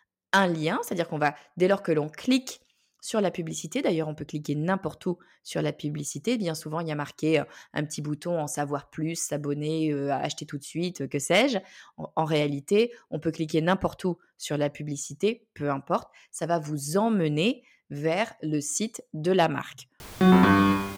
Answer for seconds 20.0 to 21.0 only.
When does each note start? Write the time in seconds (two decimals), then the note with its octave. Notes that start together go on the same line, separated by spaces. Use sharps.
20.21 F#3
20.32 F2
20.43 G2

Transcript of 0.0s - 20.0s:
un lien, c'est-à-dire qu'on va, dès lors que l'on clique sur la publicité. D'ailleurs, on peut cliquer n'importe où sur la publicité. Bien souvent, il y a marqué euh, un petit bouton en savoir plus, s'abonner, euh, acheter tout de suite, que sais-je. En, réalité, on peut cliquer n'importe où sur la publicité, peu importe. Ça va vous emmener vers le site de la marque.